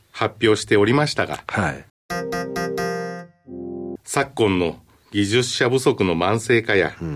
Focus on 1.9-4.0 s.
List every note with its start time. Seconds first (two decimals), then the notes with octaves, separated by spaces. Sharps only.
2.10 C3 F3 G3 C4 G4 A#4
2.33 F3
2.56 F3
2.78 F3
3.46 F2 C3 G3 C4 F4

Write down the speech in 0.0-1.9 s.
発表しておりましたが、はい。